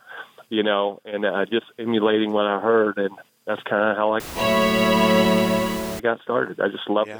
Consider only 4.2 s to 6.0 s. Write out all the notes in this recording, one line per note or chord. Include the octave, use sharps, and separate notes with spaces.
A2 F#3 A#3 C#5 E5 B5